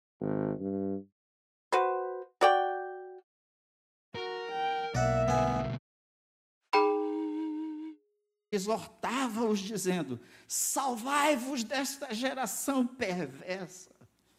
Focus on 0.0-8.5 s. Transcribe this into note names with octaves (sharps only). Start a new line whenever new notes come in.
G#1
G2
F#4 B4 C5
F#4 D5 G5
F#4 A#4
G5
B1 A#3 D5 E5 F#5
D2 B2 B3 G#5
D#4 G#4 G5 B5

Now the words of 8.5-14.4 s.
exortava-os, dizendo: Salvai-vos desta geração perversa.